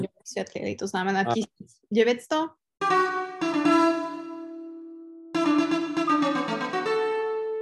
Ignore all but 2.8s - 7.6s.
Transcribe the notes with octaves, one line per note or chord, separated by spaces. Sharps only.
G4
F#4
E4
D4
E4
E4
D4
E4
E4
E4
D4
C#4
B3
A3
B3
F#4
A4